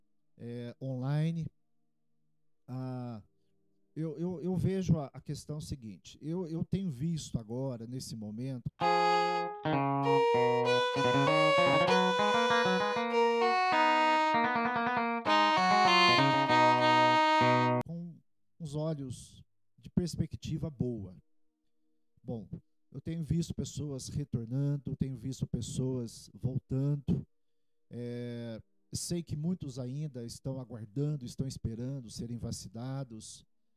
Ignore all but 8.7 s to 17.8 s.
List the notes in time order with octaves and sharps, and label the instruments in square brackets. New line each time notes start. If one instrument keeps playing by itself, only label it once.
[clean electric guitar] F3 [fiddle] G#4
[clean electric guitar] D#3
C#3
[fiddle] A#4
[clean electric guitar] B2
[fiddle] B4
[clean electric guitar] C#3 [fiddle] B4
[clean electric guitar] B2
C#3
[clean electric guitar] D#3 [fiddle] C#5
[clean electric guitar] F3
C#3
D#3
F3
[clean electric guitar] F#3 [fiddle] B4
[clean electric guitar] G#3
A#3
A#3
F#3
G#3
A#3
[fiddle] A#4
F#4
[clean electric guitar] B3 [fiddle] D#4
[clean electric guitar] A#3
B3
A#3
B3
A#3
B3
A#3
[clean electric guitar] G#3 [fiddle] D#4
[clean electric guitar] F#3 [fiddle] F#4
[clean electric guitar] G#3
[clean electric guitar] F#3 [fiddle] F4
[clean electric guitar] B2
[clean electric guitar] C#3 [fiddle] D#4
[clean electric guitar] C#3
[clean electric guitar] B2 [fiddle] D#4
[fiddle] D#4
[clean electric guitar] B2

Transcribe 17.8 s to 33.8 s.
com uns olhos de perspectiva boa. Bom, eu tenho visto pessoas retornando, tenho visto pessoas voltando. É, sei que muitos ainda estão aguardando, estão esperando serem vacinados.